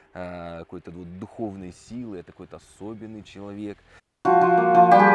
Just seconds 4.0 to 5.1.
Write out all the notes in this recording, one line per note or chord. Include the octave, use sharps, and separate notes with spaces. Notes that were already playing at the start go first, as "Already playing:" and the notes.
F3 F#4
F3
A#3
F3
G3 G4
G#4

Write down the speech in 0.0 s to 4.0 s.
э, какой-то вот духовной силы, это какой-то особенный человек.